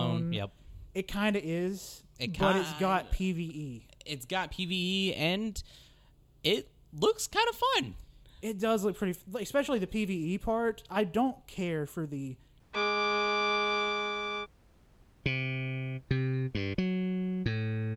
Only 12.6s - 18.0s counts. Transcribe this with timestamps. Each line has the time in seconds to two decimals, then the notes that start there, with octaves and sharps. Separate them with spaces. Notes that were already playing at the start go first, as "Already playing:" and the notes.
12.74 G#3 D6
15.26 C3
16.11 C3
16.55 G2
16.78 F#3
17.46 A2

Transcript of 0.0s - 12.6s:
clone. Yep. It kind of is, It kinda, but it's got PVE. It's got PVE and it looks kind of fun. It does look pretty, especially the PVE part. I don't care for the